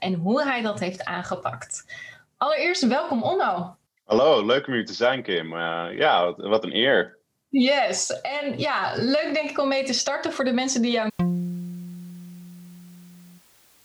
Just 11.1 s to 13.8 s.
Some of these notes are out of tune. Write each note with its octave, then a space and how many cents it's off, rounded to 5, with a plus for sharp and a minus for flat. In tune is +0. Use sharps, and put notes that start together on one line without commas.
F3 +15